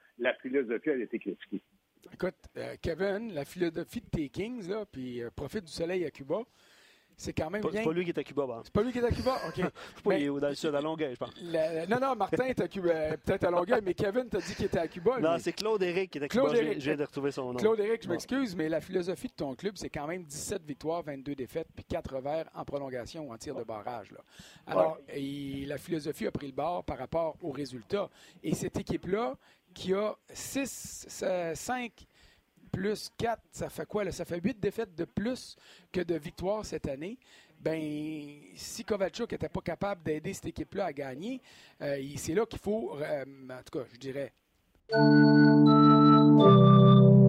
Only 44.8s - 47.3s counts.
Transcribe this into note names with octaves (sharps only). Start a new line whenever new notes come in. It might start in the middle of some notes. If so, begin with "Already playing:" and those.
D3 A3 D4 F#6
E6
C3 E3 G3 D6